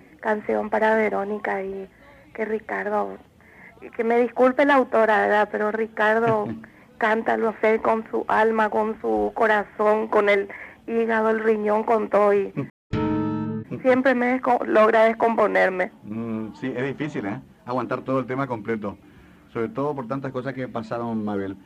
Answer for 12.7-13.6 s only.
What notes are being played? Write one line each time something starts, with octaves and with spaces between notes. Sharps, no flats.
A2 D#3 G#3 D#4 A4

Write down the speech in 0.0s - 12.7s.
canción para Verónica y que Ricardo, y que me disculpe la autora, ¿verdad? Pero Ricardo canta lo sé con su alma, con su corazón, con el hígado, el riñón, con todo y